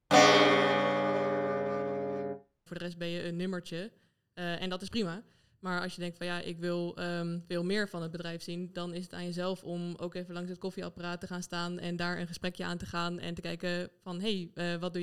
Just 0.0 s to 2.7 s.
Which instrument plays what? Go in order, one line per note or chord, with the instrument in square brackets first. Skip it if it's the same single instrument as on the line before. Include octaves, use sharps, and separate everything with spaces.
[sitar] G2 C#3 B3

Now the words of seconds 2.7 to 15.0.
voor de rest ben je een nummertje. Uh, en dat is prima. Maar als je denkt van ja, ik wil um, veel meer van het bedrijf zien, dan is het aan jezelf om ook even langs het koffieapparaat te gaan staan en daar een gesprekje aan te gaan en te kijken van hé, hey, uh, wat doe